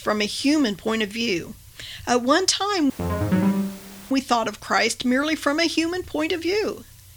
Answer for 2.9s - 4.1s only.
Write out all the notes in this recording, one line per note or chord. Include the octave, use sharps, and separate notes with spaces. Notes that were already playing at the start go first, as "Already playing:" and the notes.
F2
G#3
G#2
F#3
G3